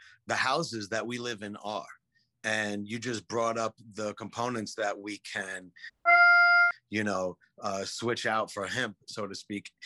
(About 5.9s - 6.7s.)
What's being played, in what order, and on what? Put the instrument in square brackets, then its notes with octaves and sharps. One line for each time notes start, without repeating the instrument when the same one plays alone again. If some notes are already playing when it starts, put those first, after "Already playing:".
[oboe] F5